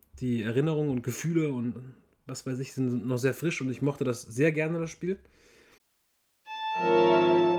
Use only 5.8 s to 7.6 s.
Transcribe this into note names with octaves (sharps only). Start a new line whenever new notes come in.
A5
G#1 F3 A#4 C#5 E5